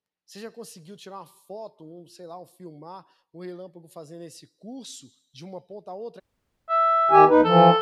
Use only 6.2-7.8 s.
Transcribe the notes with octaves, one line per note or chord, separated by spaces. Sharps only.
E5
D#3 G4 G#5
D#2 D#4 B4
E3 F3 A4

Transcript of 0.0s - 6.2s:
Você já conseguiu tirar uma foto, um, sei lá, um filmar, um relâmpago fazendo esse curso de uma ponta a outra?